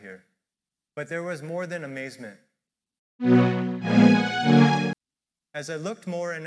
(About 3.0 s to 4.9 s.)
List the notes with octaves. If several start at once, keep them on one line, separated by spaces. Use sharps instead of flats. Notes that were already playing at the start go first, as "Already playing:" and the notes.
B2 F#3 B3
A#2 F3 G#3 B3 G#5
F#5
D3 F#3 A#3 G#5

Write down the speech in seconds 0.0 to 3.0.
here? But there was more than amazement.